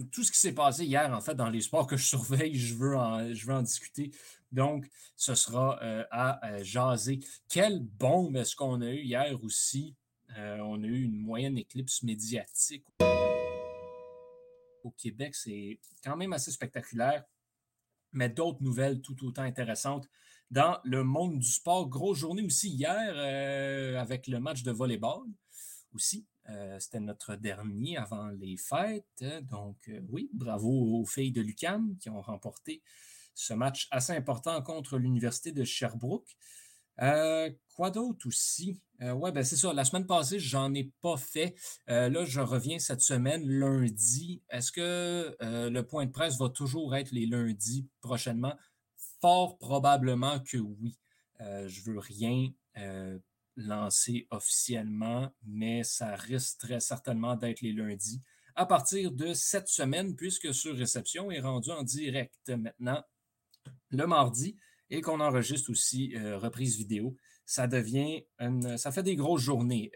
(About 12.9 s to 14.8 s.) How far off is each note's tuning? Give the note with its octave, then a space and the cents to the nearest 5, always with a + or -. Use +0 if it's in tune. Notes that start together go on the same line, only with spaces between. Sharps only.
B4 +0 D#5 +0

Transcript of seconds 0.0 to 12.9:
tout ce qui s'est passé hier, en fait, dans les sports que je surveille, je veux en, je veux en discuter. Donc, ce sera euh, à euh, jaser. Quelle bombe est-ce qu'on a eu hier aussi? Euh, on a eu une moyenne éclipse médiatique